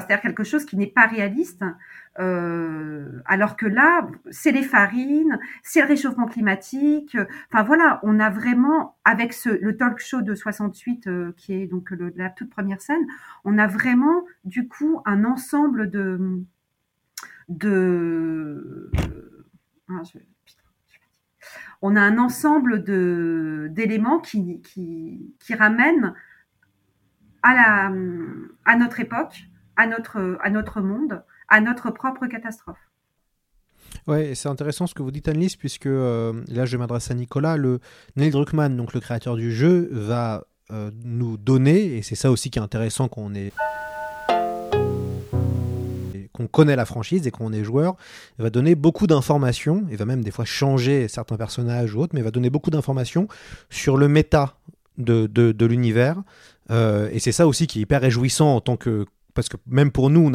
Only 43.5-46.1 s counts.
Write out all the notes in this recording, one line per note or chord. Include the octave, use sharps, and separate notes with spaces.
D#5 A5 F#6
F3 A3 F5
F#2 B2 G#4
F#2 B2